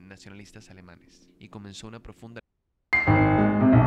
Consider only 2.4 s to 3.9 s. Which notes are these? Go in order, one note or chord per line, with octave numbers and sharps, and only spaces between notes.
C7
G#1
G#3
C3
B1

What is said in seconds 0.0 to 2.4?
nacionalistas alemanes y comenzó una profunda